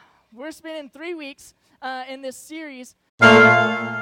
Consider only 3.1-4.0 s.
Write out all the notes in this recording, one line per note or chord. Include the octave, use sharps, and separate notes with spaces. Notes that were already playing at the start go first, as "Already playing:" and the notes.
A#2 A3 F5